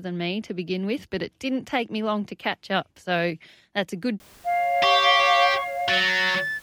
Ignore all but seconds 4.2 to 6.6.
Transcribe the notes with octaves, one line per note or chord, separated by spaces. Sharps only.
C#5 F5
G4 C#6
F#3 A6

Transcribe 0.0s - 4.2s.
than me to begin with, but it didn't take me long to catch up. So that's a good